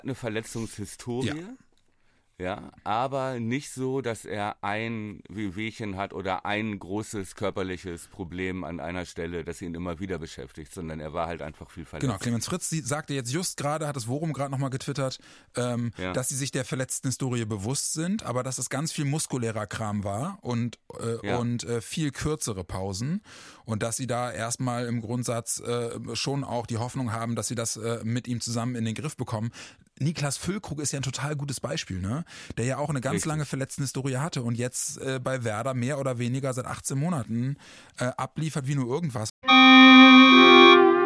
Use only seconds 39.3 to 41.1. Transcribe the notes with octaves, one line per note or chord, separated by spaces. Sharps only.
C4 G5 C#6 D#6
F4 G4